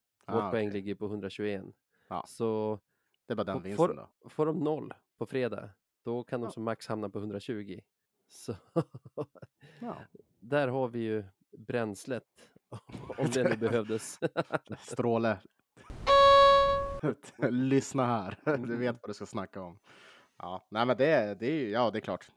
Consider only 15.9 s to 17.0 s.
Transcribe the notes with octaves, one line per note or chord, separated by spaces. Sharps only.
C#5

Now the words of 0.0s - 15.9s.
Vårt Ah, poäng ligger på 121. Ja. Så Det bara den vinsten får, då. får de noll på fredag, då kan de Ja. som max hamna på 120. Så där har vi ju bränslet om det nu behövdes. Stråle,